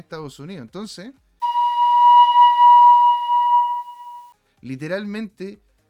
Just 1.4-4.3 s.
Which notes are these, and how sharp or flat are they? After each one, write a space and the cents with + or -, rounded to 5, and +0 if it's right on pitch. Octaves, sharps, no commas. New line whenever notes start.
B5 -40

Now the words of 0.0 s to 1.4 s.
Estados Unidos. Entonces,